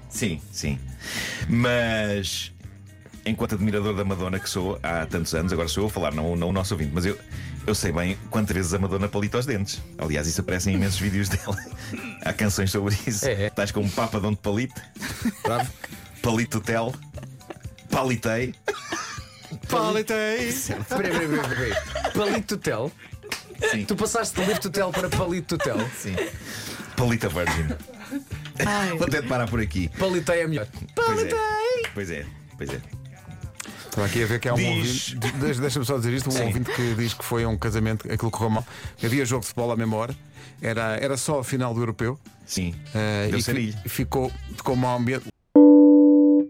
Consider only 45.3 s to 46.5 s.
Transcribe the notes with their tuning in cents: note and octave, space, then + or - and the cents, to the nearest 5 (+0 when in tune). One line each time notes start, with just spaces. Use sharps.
D4 +0 B4 +0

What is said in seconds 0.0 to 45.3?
Sim, sim. Mas enquanto admirador da Madonna que sou há tantos anos, agora sou eu a falar, não, não o nosso ouvinte, mas eu, eu sei bem quantas vezes a Madonna palita os dentes. Aliás, isso aparece em imensos vídeos dela. Há canções sobre isso. É, é. Estás como Papa de onde palite, Bravo. palito tel, palitei. Palitei! Palito Tutel. Sim, Tu passaste de Lift Tutel para Palito Tutel. sim. Palita Virgin. Ai. Vou ter de parar por aqui. Palitei é melhor. Pois é. Pois é, pois é. Estava aqui a ver que há um Diz- ouvinte. de- Deixa-me só dizer isto: um Sim. ouvinte que diz que foi a um casamento, aquilo correu mal. Havia jogo de futebol à mesma hora, era, era só a final do europeu. Sim. Deu e fi- ficou, ficou mau ambiente.